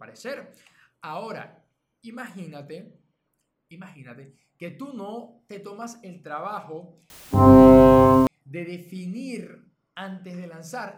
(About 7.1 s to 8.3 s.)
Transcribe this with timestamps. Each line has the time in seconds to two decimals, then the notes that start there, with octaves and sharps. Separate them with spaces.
7.34 G1 C3 C4